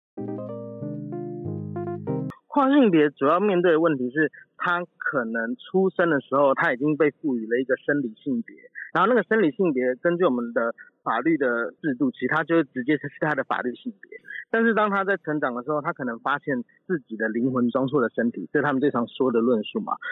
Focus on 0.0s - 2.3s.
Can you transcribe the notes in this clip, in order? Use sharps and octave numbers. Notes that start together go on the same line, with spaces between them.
A#2 G#3 C4 D#4 G4
D#4 G4
C5 D#5
A#4 D5
C3 D#3 G#3 D4
F4
G#2 D#3 G#3
F4
F4
C3 D#3 G3 C4 G4 A#4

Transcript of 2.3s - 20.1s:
跨性别主要面对的问题是，他可能出生的时候他已经被赋予了一个生理性别，然后那个生理性别根据我们的。法律的制度，其实他就是直接是他的法律性别。但是当他在成长的时候，他可能发现自己的灵魂装错了身体，这是他们最常说的论述嘛。